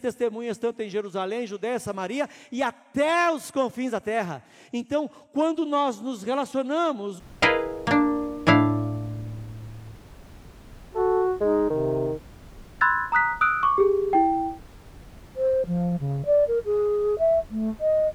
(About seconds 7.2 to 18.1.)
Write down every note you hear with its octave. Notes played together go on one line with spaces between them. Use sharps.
E4 G#4 A#4 B4 D#5 F5
A#3 D4
A2 D4 E4 F5
F#4 A4
G#3 D#4
C3 D#3
B5 C6 E6 F#6 G#6 A6
A#5 D#6 F#6 B6
D#6 E6 F#6 D7
C#6 D6
G4 G#4
E4 G5
C5
F3
C#3
D5
A#4
G#4
E5
A3
D#5